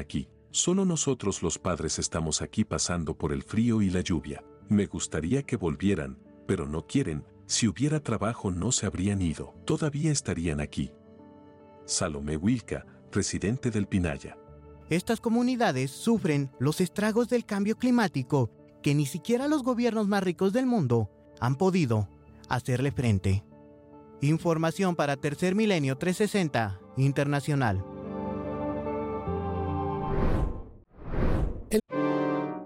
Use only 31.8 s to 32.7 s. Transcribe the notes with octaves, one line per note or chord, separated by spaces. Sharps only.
A#1 D3 F#3 D4 D#4 G4 C5